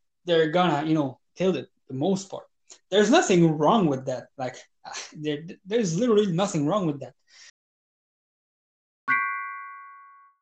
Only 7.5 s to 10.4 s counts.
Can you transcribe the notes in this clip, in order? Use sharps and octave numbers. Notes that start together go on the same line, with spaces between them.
C#6 F#6 G6 B6 C7 D7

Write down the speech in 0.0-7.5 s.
they're gonna you know tell it the most part there's nothing wrong with that. Like there, there's literally nothing wrong with that.